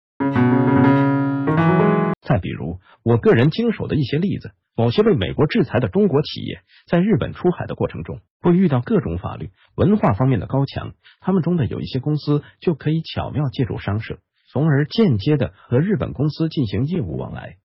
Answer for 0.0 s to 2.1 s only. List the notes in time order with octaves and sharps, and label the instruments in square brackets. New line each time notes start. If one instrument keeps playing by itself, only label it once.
[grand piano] C#3
B2
C#3
C#3
B2
C#3
D#3
E3
F#3
G#3